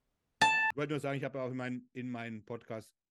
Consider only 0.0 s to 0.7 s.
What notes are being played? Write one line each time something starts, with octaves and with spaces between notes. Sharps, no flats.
A5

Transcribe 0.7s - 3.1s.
Ich wollte nur sagen, ich habe auch in, mein, in meinem Podcast